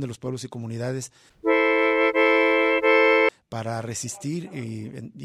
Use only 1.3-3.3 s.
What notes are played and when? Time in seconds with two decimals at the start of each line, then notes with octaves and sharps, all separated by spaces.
1.43 E4 A4 C5
2.12 E4 A4 C5
2.80 E4 A4 C5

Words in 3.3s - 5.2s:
para resistir e